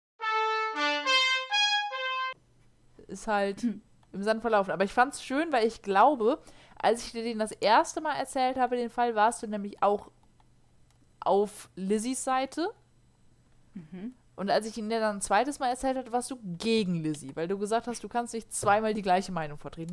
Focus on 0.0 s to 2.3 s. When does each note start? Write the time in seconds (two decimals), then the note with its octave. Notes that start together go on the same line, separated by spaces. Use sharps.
0.22 A4
0.74 D4
1.06 C5
1.52 G#5
1.92 C5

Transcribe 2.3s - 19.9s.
Ist halt Hm. im Sand verlaufen. Aber ich fand's schön, weil ich glaube, Als ich dir den das erste Mal erzählt habe, den Fall, warst du nämlich auch auf Lizzies Seite. Mhm. Und als ich ihn dir dann ein zweites Mal erzählt habe, warst du gegen Lizzie, weil du gesagt hast, du kannst nicht zweimal die gleiche Meinung vertreten.